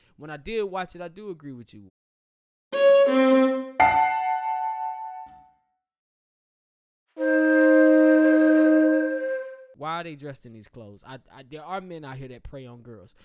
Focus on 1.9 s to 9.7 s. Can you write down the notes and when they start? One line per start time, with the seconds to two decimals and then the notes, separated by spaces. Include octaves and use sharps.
2.74 C#5
3.09 C4
3.80 F#5 A5 C7
7.19 D#4 C5